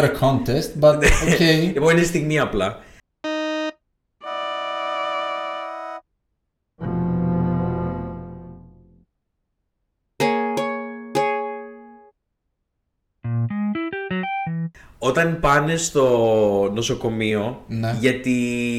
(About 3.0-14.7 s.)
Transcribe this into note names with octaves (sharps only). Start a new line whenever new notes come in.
D#4
E4 D5 D#5 F#5
F1 B2 F3
A#3 G#4 C#5
C#5
G#4 C#5
A#2
G#3
E4
G4
F#3
G5
E3